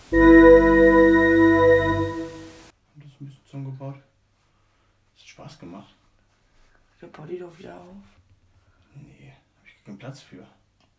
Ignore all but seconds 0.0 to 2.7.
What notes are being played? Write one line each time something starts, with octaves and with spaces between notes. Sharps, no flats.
G1 E4 B4 A#6